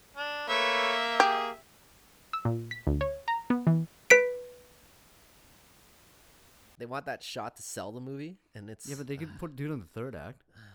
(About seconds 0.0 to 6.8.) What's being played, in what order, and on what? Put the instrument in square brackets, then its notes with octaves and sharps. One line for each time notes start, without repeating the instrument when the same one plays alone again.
[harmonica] D4
[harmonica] A3 B4 C#5 [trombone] A#3 [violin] E5
[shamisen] G4 [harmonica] G#4
[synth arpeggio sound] E6
A#2
B6
D2
C#5
A#5
B3
E3
[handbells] B4 B6 D7